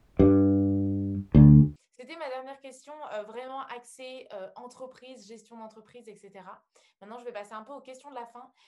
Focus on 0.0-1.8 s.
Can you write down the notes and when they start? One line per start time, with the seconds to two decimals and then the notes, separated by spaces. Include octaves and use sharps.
0.19 G2
1.35 D2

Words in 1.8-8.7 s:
C'était ma dernière question, euh, vraiment axée euh, entreprise, gestion d'entreprise, etc. Maintenant, je vais passer un peu aux questions de la fin.